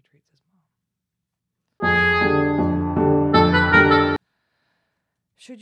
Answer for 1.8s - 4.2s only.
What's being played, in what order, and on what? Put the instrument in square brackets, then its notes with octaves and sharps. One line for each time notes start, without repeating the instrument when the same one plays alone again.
[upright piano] F2 [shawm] G#4
[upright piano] D3 G3
F2
D3 G3
[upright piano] F2 [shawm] A4
[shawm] B4
[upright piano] D3 G3 [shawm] A#4
[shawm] A4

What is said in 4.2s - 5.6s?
Should